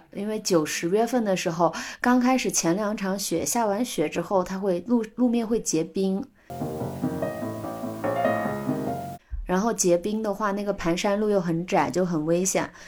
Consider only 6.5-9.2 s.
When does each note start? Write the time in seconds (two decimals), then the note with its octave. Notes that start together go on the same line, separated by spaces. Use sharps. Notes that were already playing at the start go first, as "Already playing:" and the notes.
Already playing: F1 F5
6.60 D#2 D#3
6.80 F#1
7.02 F2 D#3
7.22 A1 D#5
7.42 A2
7.64 A1
7.83 A2
8.04 A#1 C#5
8.16 F5
8.25 A2 D#5
8.45 C#2
8.65 C3 D#3
8.86 F#1 F5